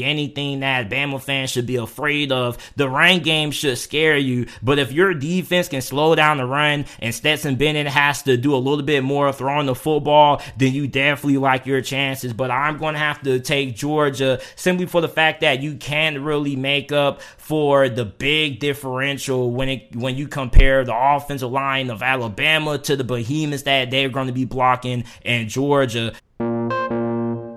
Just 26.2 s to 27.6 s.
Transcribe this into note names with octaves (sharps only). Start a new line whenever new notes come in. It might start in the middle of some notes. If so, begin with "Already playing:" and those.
A#2
C5
A#2